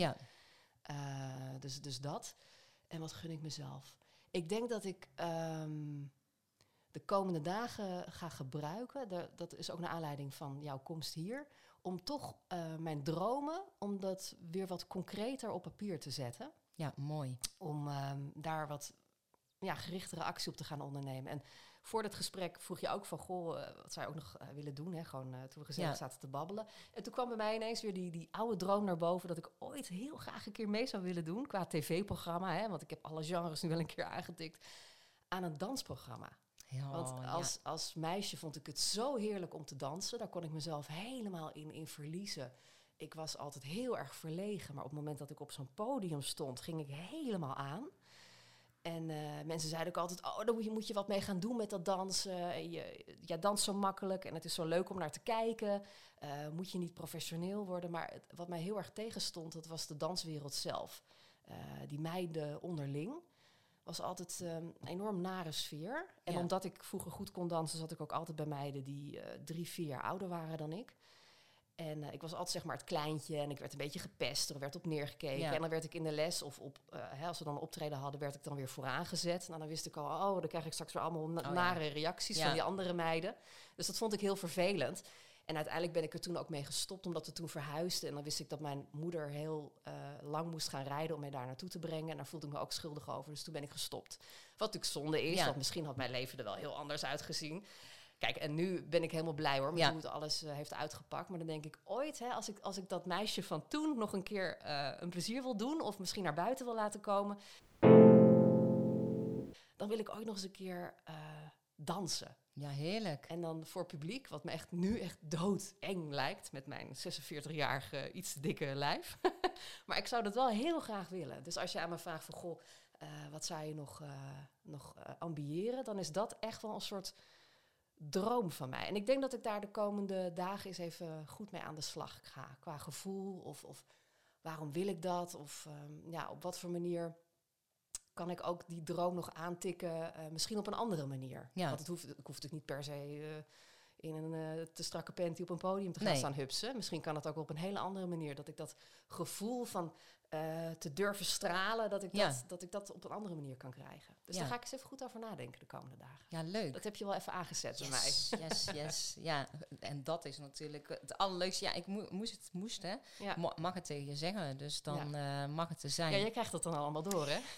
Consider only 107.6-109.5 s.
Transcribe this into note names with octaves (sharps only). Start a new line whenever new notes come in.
A2 C3 F3 G#3 A3 B3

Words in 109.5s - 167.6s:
dan wil ik ooit nog eens een keer eh, dansen. Ja, heerlijk. En dan voor publiek, wat me echt nu echt doodeng lijkt... met mijn 46-jarige, iets dikke lijf. maar ik zou dat wel heel graag willen. Dus als je aan me vraagt van... goh, wat zou je nog, nog ambiëren... dan is dat echt wel een soort droom van mij. En ik denk dat ik daar de komende dagen eens even goed mee aan de slag ga. Qua gevoel of, of waarom wil ik dat? Of ehm, ja, op wat voor manier kan ik ook die droom nog aantikken? eh, misschien op een andere manier. Ja. Want het hoeft, ik hoef natuurlijk niet per se eh, in een eh, te strakke panty op een podium te gaan Nee. staan hupsen. Misschien kan het ook op een hele andere manier. Dat ik dat gevoel van eh, te durven stralen, dat ik, Ja. dat, dat ik dat op een andere manier kan krijgen. Dus Ja. daar ga ik eens even goed over nadenken de komende dagen. Ja, leuk. Dat heb je wel even aangezet bij mij. Yes, yes, yes. Ja, en dat is natuurlijk het allerleukste. Ja, ik moe- moest het moest, hè. Ja. Mag het tegen je zeggen, dus dan eh, mag het er zijn. Ja, jij krijgt dat dan allemaal door, hè?